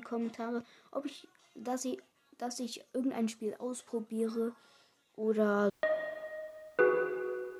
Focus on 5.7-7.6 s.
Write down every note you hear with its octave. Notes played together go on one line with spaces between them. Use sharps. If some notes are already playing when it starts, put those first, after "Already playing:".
D#5
F#4 G#4 B4